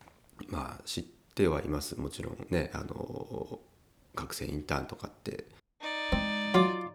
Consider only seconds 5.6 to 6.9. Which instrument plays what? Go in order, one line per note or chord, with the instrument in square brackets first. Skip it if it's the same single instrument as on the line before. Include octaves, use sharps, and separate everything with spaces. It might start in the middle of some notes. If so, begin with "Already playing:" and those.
[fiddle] D#4 D5
[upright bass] G#3 [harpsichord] C4
[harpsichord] F#3 [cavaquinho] F4 D6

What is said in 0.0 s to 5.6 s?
まあ知ってはいます。もちろんねあの学生インターンとかって、